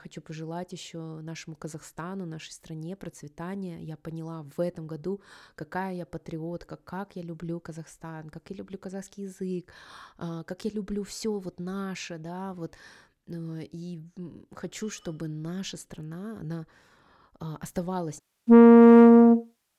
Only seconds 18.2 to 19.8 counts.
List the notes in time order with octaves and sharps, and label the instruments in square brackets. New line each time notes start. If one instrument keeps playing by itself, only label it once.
[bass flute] A#3